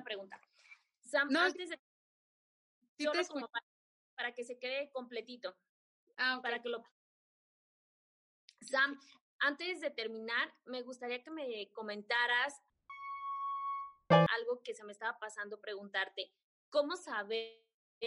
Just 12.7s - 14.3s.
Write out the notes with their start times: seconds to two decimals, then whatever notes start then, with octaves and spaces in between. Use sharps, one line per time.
12.90 C#6
14.10 E3 C5 D5 G#5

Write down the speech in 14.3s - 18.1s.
algo que se me estaba pasando preguntarte. ¿Cómo saber